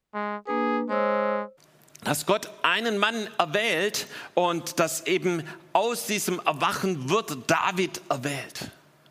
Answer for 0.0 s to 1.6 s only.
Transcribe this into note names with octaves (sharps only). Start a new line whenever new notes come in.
G#3
A#3 D4 G#4 B4
G#3 C5 C#5 E6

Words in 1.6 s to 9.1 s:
dass Gott einen Mann erwählt und dass eben aus diesem Erwachen wird David erwählt.